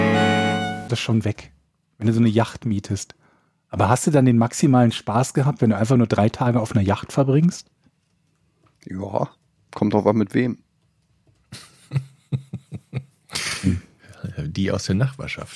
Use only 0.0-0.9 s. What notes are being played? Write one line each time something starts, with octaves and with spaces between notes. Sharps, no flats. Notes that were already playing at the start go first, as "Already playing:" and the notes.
Already playing: G#2 F3 A3 C#4
F#5